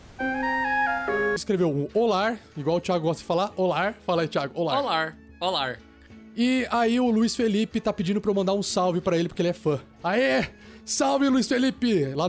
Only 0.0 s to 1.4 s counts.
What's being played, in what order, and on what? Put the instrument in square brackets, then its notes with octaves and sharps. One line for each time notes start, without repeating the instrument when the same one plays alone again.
[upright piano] C4 [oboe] G5
[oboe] G#5
A#5
G#5
F5
[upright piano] G#3 [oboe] C#5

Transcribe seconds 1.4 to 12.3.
escreveu um Olar, igual o Thiago gosta de falar. Olar. Fala aí, Thiago. Olar. Olar. Olar. E aí o Luiz Felipe tá pedindo pra eu mandar um salve pra ele porque ele é fã. Aê! Salve, Luiz Felipe! Lá